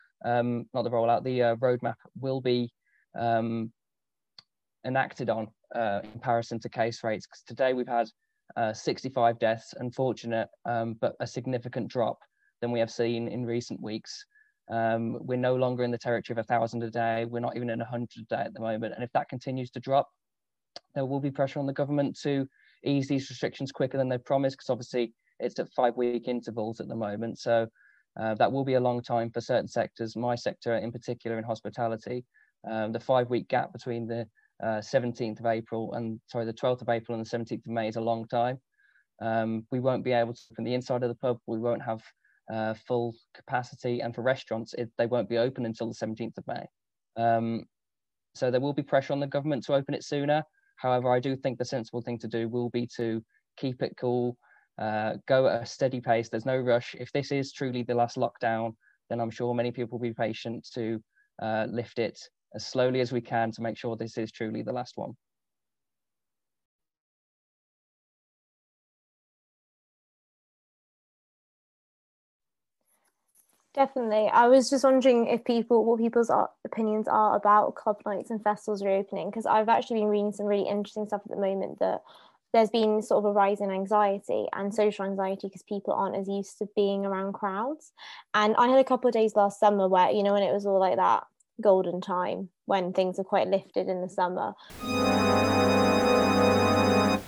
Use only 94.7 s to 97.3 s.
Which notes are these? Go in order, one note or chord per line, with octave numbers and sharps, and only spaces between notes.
G2 G#3 A3 B3 C4 D#6